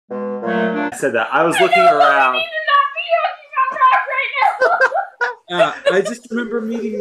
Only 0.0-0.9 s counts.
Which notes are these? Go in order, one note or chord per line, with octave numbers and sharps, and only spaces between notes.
B2 G#3
A#2 F#3 A3
A#2 F#3 D4